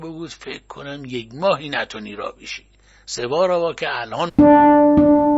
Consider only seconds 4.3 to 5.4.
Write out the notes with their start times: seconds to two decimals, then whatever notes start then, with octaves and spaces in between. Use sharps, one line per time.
4.39 D4
4.97 D4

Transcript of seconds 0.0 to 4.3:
بگود فکر کنم یک ماهی نتونی را بشی. سوا را با که الان